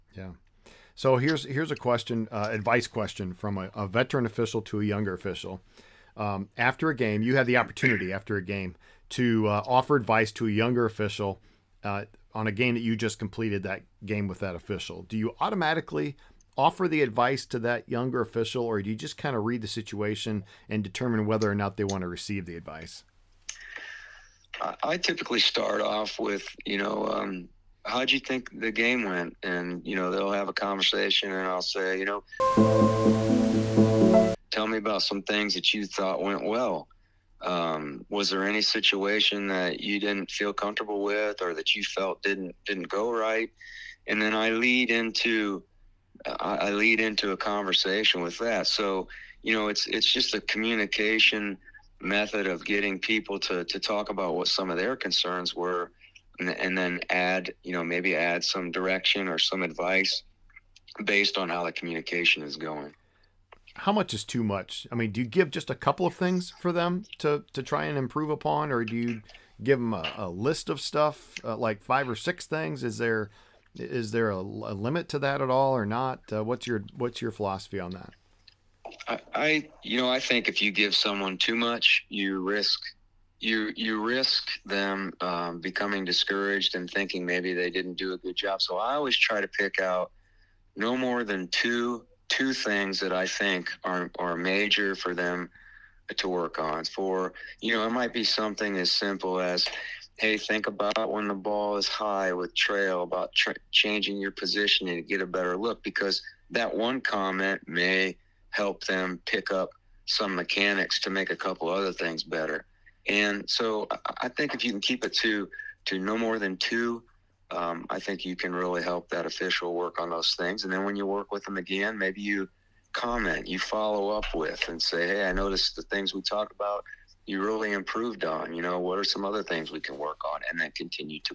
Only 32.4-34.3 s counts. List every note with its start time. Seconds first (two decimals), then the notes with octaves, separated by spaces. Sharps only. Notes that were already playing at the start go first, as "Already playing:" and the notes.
Already playing: C5
32.57 A2
32.81 A2
33.05 A2
33.30 B3
33.53 A2
33.77 A2
34.01 F#3
34.14 E5